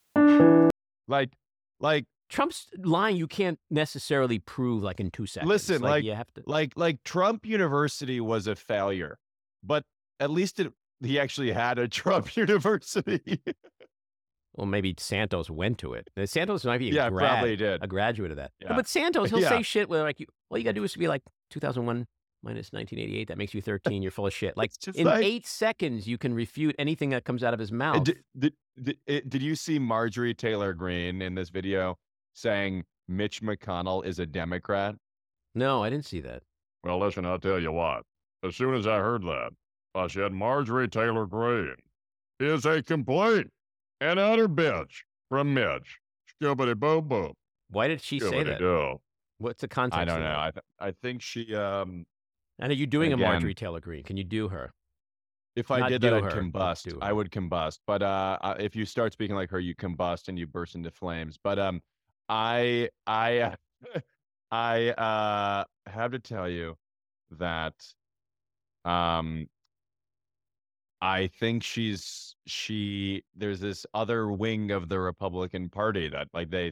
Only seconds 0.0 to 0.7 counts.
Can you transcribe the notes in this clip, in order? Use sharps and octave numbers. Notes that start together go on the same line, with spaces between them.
D4
E3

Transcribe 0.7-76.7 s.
Like like Trump's lying you can't necessarily prove like in two seconds. Listen, like- you have to. like like Trump University was a failure, but at least it, he actually had a Trump University. Well, maybe Santos went to it. Santos might be a, yeah, grad, probably did. a graduate of that. No, Yeah. but Santos, he'll Yeah. say shit where like you, all you gotta do is be like 2001 minus 1988. That makes you 13. You're full of shit. Like in like- eight seconds, you can refute anything that comes out of his mouth. Did, did, did, did you see Marjorie Taylor Greene in this video saying Mitch McConnell is a Democrat? no, I didn't see that. Well, listen, I'll tell you what. As soon as I heard that, I said Marjorie Taylor Greene is a complete and utter bitch from Mitch. Skibbity boom boom. Why did she say that? do. What's the context? I don't know. I th- I think she um And are you doing Again- a Marjorie Taylor Greene? Can you do her? if I Not did that I'd her, combust. I would combust. But uh uh, if you start speaking like her you combust and you burst into flames. But um I I I uh have to tell you that um I think she's she there's this other wing of the Republican Party that like they